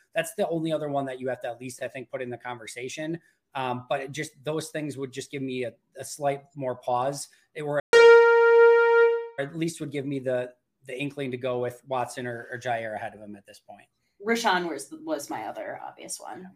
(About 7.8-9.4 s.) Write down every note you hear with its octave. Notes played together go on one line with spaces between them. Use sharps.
A#4